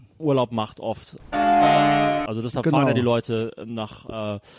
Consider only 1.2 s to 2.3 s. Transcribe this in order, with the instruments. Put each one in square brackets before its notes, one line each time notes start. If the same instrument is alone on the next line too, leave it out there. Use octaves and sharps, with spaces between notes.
[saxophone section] G#3 D4 [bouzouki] F#4 F5
[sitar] D3 D#5